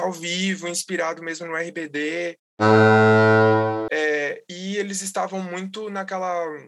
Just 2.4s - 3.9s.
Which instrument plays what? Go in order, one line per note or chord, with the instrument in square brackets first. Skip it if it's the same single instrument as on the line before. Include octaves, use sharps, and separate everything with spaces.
[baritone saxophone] A2